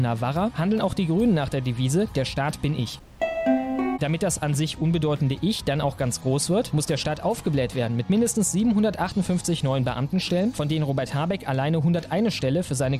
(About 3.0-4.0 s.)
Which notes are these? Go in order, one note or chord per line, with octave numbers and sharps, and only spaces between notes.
E5
C4
F#4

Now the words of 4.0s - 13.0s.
Damit das an sich unbedeutende Ich dann auch ganz groß wird, muss der Staat aufgebläht werden mit mindestens 758 neuen Beamtenstellen, von denen Robert Habeck alleine 101 Stelle für seine